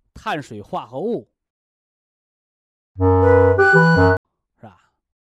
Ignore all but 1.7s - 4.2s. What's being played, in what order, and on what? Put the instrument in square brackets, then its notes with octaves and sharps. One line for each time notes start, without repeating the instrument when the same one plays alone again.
[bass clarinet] F#2
[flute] B4
[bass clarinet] G4 [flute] F#6
[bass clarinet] E3
F#2